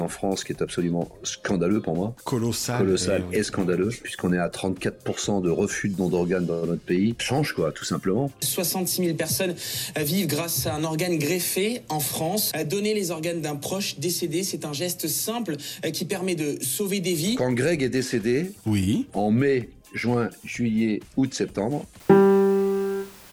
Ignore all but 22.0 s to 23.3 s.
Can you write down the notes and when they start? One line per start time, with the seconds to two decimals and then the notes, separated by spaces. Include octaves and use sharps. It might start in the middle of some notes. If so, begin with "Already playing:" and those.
22.09 G3